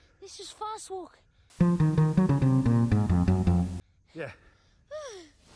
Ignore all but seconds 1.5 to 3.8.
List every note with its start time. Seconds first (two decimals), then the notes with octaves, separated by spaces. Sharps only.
1.60 F3
1.80 D#3
1.98 D#3
2.17 F#3
2.29 C#3
2.42 C3
2.66 A#2
2.92 G#2
3.09 F2
3.28 F#2
3.47 F2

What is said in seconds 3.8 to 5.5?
Yeah.